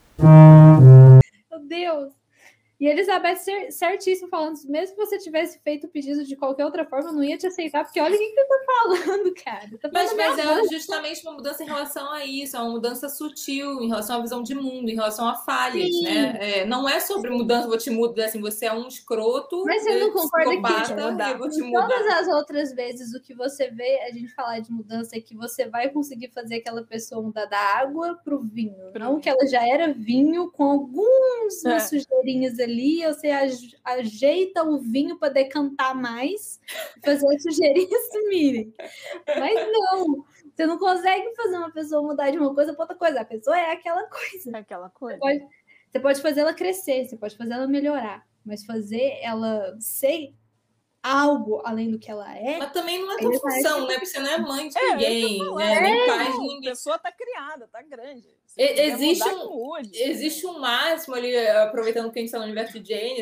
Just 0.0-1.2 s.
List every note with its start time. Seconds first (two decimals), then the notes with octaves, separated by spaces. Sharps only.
0.23 D#3
0.81 C3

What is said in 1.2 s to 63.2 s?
Meu Deus! E Elizabeth certíssimo falando, mesmo que você tivesse feito o pedido de qualquer outra forma, eu não ia te aceitar, porque olha o que, que você tá falando, cara. Tá mas mas é justamente uma mudança em relação a isso, é uma mudança sutil em relação à visão de mundo, em relação a falhas, Sim. né? É, não é sobre mudança, vou te mudar, assim, você é um escroto. Mas você não concorda que vou te mudar. todas as outras vezes o que você vê a gente falar de mudança é que você vai conseguir fazer aquela pessoa mudar da água pro vinho. Não que ela já era vinho com alguns é. sujeirinhas ali, você ajeita o vinho para decantar mais, fazer as sujeirinhas sumirem. Mas não, você não consegue fazer uma pessoa mudar de uma coisa para outra coisa. A pessoa é aquela coisa. É aquela coisa. Você pode, você pode fazer ela crescer, você pode fazer ela melhorar, mas fazer ela ser algo além do que ela é. Mas também não é tua função, né? Porque você não é mãe de é, ninguém, né? Nem pai de ninguém. A pessoa tá criada, tá grande. Existe um, existe um máximo ali, aproveitando que a gente está no universo de Jane,